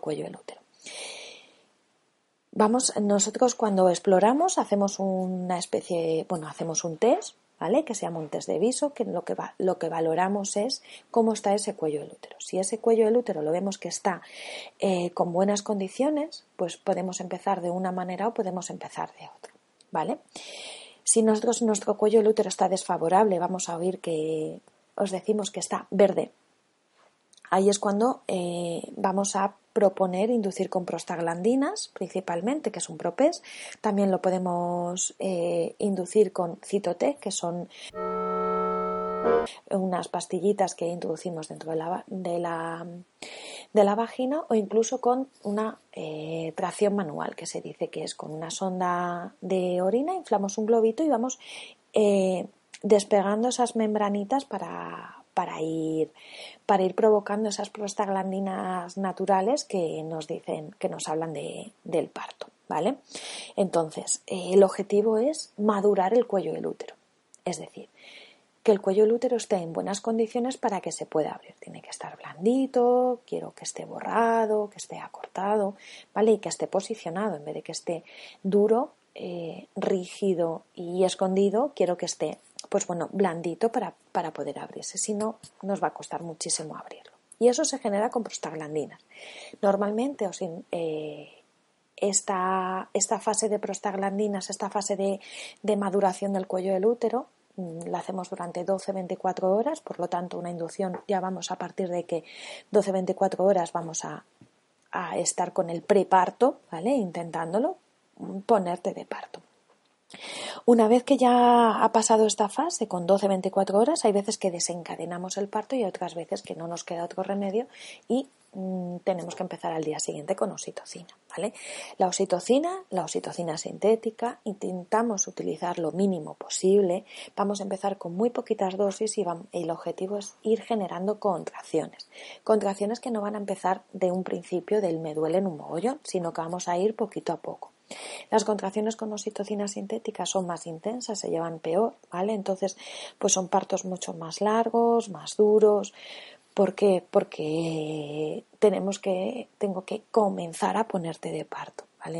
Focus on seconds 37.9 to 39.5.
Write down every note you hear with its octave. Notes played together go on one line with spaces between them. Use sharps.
F#3 A4 D#5
D#2 D#3 A#3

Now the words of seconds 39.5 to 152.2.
unas pastillitas que introducimos dentro de la, de la, de la vagina, o incluso con una eh, tracción manual, que se dice que es con una sonda de orina, inflamos un globito y vamos eh, despegando esas membranitas para, para ir, para ir provocando esas prostaglandinas naturales que nos dicen, que nos hablan de, del parto, ¿vale? Entonces, eh, el objetivo es madurar el cuello del útero. Es decir, que el cuello del útero esté en buenas condiciones para que se pueda abrir. Tiene que estar blandito, quiero que esté borrado, que esté acortado, ¿vale? Y que esté posicionado en vez de que esté duro, eh, rígido y escondido, quiero que esté pues bueno, blandito para, para poder abrirse. Si no, nos va a costar muchísimo abrirlo. Y eso se genera con prostaglandinas. Normalmente, o sin, eh, esta, esta, fase de prostaglandinas, esta fase de, de maduración del cuello del útero, mm, la hacemos durante 12-24 horas, por lo tanto, una inducción ya vamos a partir de que 12-24 horas vamos a, a estar con el preparto, ¿vale? Intentándolo, mm, ponerte de parto. Una vez que ya ha pasado esta fase con 12-24 horas, hay veces que desencadenamos el parto y otras veces que no nos queda otro remedio y mm, tenemos que empezar al día siguiente con oxitocina, ¿vale? La oxitocina, la oxitocina sintética, intentamos utilizar lo mínimo posible. Vamos a empezar con muy poquitas dosis y el objetivo es ir generando contracciones. Contracciones que no van a empezar de un principio del me duele en un mogollón, sino que vamos a ir poquito a poco. Las contracciones con oxitocina sintética son más intensas, se llevan peor, ¿vale? Entonces, pues son partos mucho más largos, más duros. ¿Por qué? Porque tenemos que, tengo que comenzar a ponerte de parto, ¿vale?